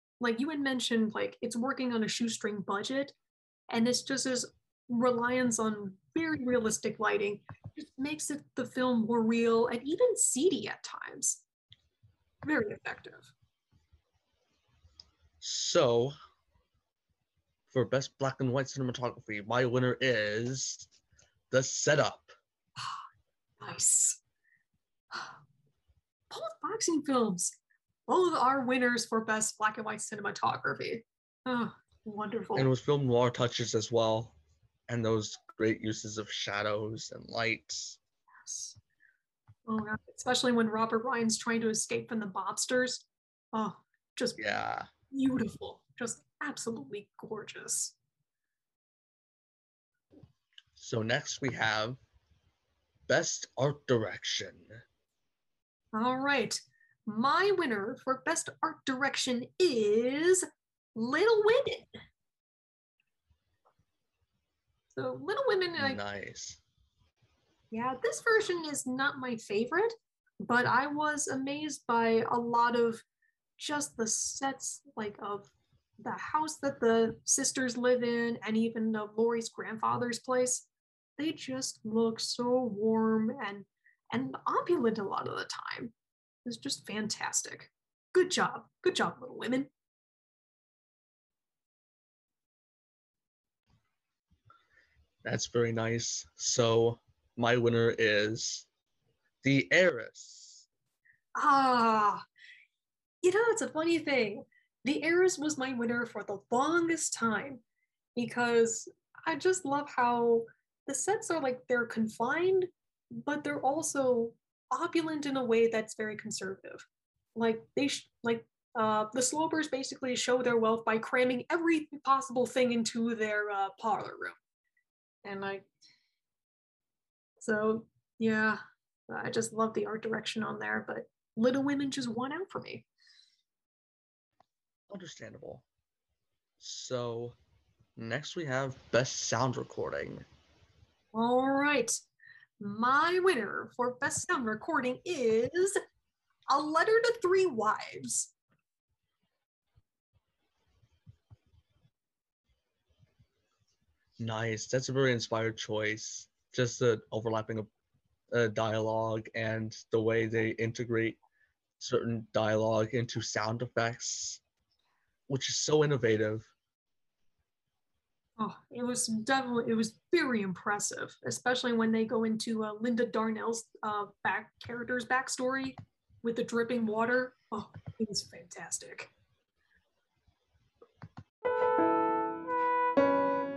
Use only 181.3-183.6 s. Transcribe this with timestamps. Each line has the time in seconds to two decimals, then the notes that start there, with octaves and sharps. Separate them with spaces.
181.45 A4 B4
181.61 B4
181.78 E4
182.46 B4
182.97 C#4 B4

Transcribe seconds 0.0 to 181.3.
Like you had mentioned, like it's working on a shoestring budget, and it's just as reliance on very realistic lighting just makes it the film more real and even seedy at times. Very effective. So, for best black and white cinematography, my winner is The Setup. Ah, nice. Both boxing films. Both are winners for best black and white cinematography. Oh, wonderful. And it was filmed noir touches as well. And those great uses of shadows and lights. Yes. Oh, God. especially when Robert Ryan's trying to escape from the mobsters. Oh, just Yeah. beautiful. Just absolutely gorgeous. So next we have Best Art Direction. All right. My winner for best art direction is Little Women. So Little Women, I Nice. Yeah, this version is not my favorite, but I was amazed by a lot of just the sets, like of the house that the sisters live in, and even of Laurie's grandfather's place. They just look so warm and and opulent a lot of the time. It's just fantastic. Good job, good job, Little Women. That's very nice. So my winner is The Heiress. Ah, you know, it's a funny thing. The Heiress was my winner for the longest time because I just love how the sets are like they're confined, but they're also opulent in a way that's very conservative. Like they sh- like uh, the Slopers basically show their wealth by cramming every possible thing into their uh, parlor room, and like so yeah, I just love the art direction on there, but Little Women just won out for me. Understandable. So next we have Best Sound Recording. All right. My winner for best sound recording is A Letter to Three Wives. Nice. That's a very inspired choice. Just the overlapping of uh, dialogue and the way they integrate certain dialogue into sound effects, which is so innovative. Oh, it was definitely it was very impressive, especially when they go into uh, Linda Darnell's uh, back character's backstory with the dripping water. Oh, it was fantastic.